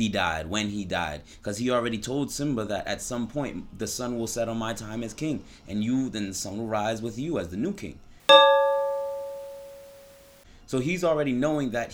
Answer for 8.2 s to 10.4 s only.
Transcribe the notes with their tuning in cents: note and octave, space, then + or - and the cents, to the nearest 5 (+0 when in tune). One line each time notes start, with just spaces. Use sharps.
C#5 +0 A5 +0 D6 +0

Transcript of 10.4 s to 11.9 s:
So he's already knowing that